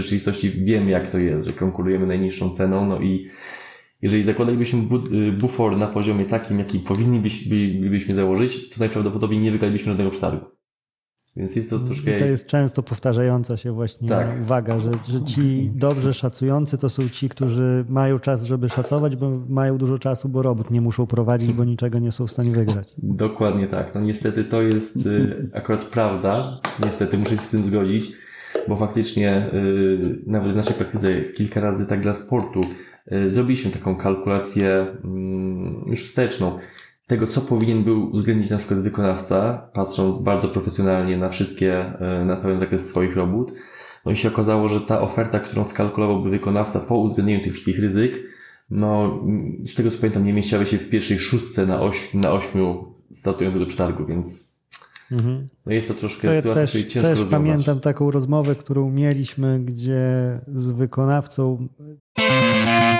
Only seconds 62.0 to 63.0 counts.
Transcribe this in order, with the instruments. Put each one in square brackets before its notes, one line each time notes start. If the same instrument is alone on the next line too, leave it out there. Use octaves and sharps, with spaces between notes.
[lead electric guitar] A3 [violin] C5
[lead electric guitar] C3
A#2
A2
[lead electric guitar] A#2 [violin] F4
[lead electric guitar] A#2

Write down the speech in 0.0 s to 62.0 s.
rzeczywistości wiem, jak to jest, że konkurujemy najniższą ceną, no i jeżeli zakładalibyśmy y, bufor na poziomie takim, jaki powinniśmy założyć, to najprawdopodobniej nie wygralibyśmy żadnego przetargu. Więc jest to troszkę. I to jest często powtarzająca się właśnie tak. uwaga, że, że ci dobrze szacujący to są ci, którzy mają czas, żeby szacować, bo mają dużo czasu, bo robót nie muszą prowadzić, bo niczego nie są w stanie wygrać. Dokładnie tak. No niestety to jest y, akurat prawda. Niestety muszę się z tym zgodzić, bo faktycznie y, nawet w naszej praktyce kilka razy tak dla sportu y, zrobiliśmy taką kalkulację mm, już wsteczną tego, co powinien był uwzględnić na przykład wykonawca, patrząc bardzo profesjonalnie na wszystkie, e, na pełen zakres swoich robót. No i się okazało, że ta oferta, którą skalkulowałby wykonawca po uwzględnieniu tych wszystkich ryzyk, no z tego co pamiętam, nie mieściały się w pierwszej szóstce na, oś, na ośmiu startujących do przetargu, więc mhm. no jest to troszkę to ja sytuacja, też, ciężko też pamiętam taką rozmowę, którą mieliśmy, gdzie z wykonawcą,